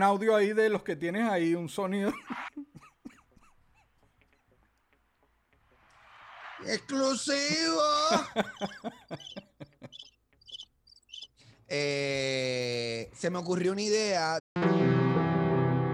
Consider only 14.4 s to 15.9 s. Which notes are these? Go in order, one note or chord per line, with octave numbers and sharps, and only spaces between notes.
F3
E3 F#3 G3
C3
C3
E3
G3
C3
C3